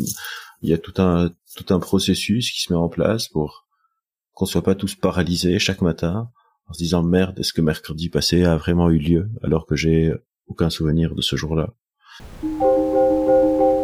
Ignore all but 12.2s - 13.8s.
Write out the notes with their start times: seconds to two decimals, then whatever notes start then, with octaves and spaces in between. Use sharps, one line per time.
12.43 D#4
12.60 G4 C5 G5
12.76 D#4
12.93 G4 C5 G5
13.10 D#4
13.27 G4 C5 G5
13.42 D#4
13.59 G4 C5 G5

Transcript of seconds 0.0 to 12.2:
il y a tout un tout un processus qui se met en place pour qu'on soit pas tous paralysés chaque matin en se disant merde, est-ce que mercredi passé a vraiment eu lieu alors que j'ai aucun souvenir de ce jour-là?